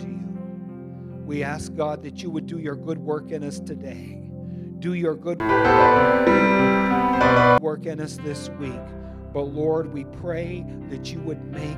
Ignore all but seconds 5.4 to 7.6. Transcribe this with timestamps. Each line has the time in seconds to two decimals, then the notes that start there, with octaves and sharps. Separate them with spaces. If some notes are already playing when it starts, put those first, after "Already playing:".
Already playing: A2
5.49 G4 B4
5.64 B3 A4 C5
5.76 C5
5.80 B4 D5
5.96 C3
6.27 G3
6.59 C3
6.90 B3
7.13 C5
7.21 B2 B4 D5
7.36 B4 D5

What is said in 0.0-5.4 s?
to you. We ask, God, that you would do your good work in us today. Do your good